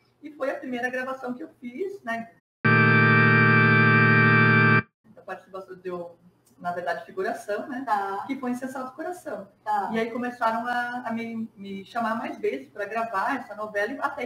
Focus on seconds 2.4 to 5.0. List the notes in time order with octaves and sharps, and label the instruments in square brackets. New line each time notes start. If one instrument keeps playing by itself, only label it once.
[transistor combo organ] A#2 D#3 A3 G4 D6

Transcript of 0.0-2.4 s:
e foi a primeira gravação que eu fiz, né?